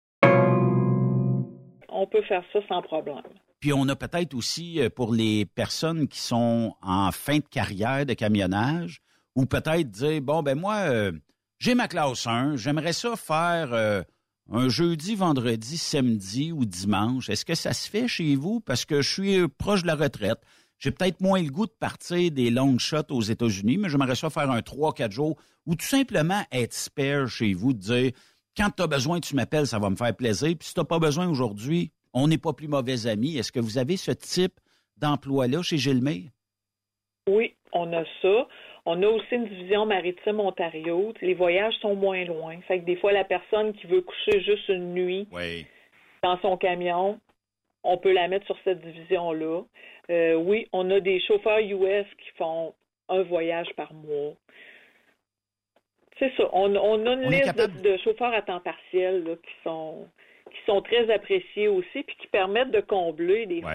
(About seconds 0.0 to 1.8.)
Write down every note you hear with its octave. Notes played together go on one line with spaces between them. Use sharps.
C2 B2 F3 E4 F4 C#5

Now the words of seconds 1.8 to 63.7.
On peut faire ça sans problème. Puis on a peut-être aussi euh, pour les personnes qui sont en fin de carrière de camionnage, ou peut-être dire bon ben moi euh, j'ai ma classe 1, j'aimerais ça faire euh, un jeudi, vendredi, samedi ou dimanche. Est-ce que ça se fait chez vous? Parce que je suis proche de la retraite? J'ai peut-être moins le goût de partir des long shots aux États-Unis, mais j'aimerais ça faire un 3-4 jours ou tout simplement être spare chez vous, de dire quand tu as besoin, tu m'appelles, ça va me faire plaisir. Puis si tu pas besoin aujourd'hui, on n'est pas plus mauvais amis. Est-ce que vous avez ce type d'emploi-là chez Gilmire? Oui, on a ça. On a aussi une division maritime Ontario. Les voyages sont moins loin. Fait que des fois, la personne qui veut coucher juste une nuit Oui. dans son camion, on peut la mettre sur cette division-là. Euh, oui, on a des chauffeurs US qui font un voyage par mois. C'est ça. On, on a une On liste capable- de, de chauffeurs à temps partiel là, qui sont qui sont très appréciés aussi, puis qui permettent de combler des Ouais.